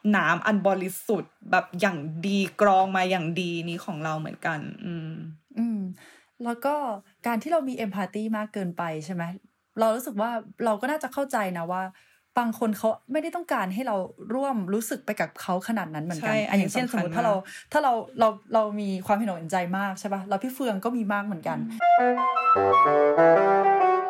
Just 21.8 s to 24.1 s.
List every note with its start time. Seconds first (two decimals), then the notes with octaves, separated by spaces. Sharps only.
21.81 F5
21.98 B3
22.18 C6
22.36 E6
22.56 G2
22.72 C#6
22.85 D3
23.17 E3
23.35 G3
23.63 G4
23.80 F#4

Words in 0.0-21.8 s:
น้ำอันบริสุทธิ์แบบอย่างดีกรองมาอย่างดีนี้ของเราเหมือนกัน อืมอืมแล้วก็การที่เรามีเอมพัตตีมากเกินไปใช่ไหมเรารู้สึกว่าเราก็น่าจะเข้าใจนะว่าบางคนเขาไม่ได้ต้องการให้เราร่วมรู้สึกไปกับเขาขนาดนั้นเหมือนกันอย่างเช่นสมมติถ้าเราถ้าเราเราเรามีความเห็นอกเห็นใจมากใช่ปะเราพี่เฟืองก็มีมากเหมือนกัน